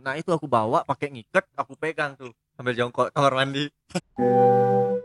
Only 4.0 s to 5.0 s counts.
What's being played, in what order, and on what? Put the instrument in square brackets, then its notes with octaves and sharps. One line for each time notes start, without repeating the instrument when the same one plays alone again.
[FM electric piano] B2 [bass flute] G3 [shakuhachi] B4 [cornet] G5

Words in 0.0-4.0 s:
Nah, itu aku bawa pakai ngikat, aku pegang tuh sambil jongkok kamar mandi.